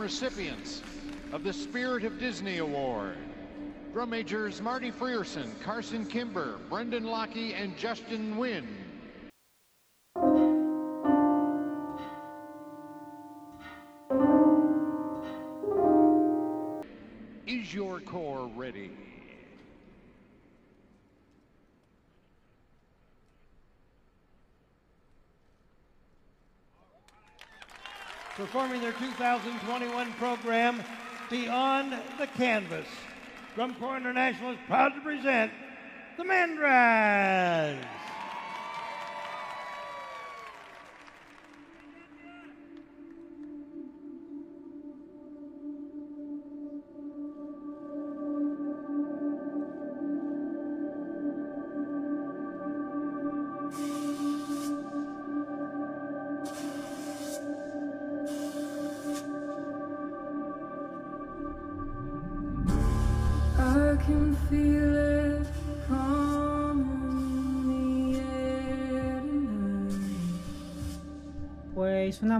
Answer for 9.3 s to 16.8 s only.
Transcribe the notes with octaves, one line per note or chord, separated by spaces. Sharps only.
F4
C4 D#4
D4 F4
C4
D4
C4 D#4
G#4
G4
F4
D#4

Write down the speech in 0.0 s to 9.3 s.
recipients of the Spirit of Disney Award. Drum majors Marty Frierson, Carson Kimber, Brendan Lockey, and Justin Wynn.